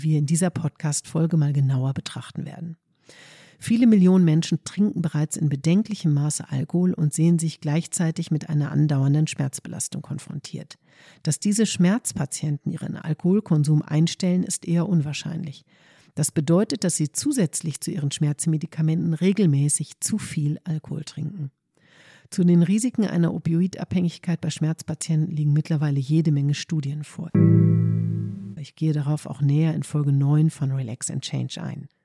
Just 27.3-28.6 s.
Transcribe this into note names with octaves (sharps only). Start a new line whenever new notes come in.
A2 E3 G3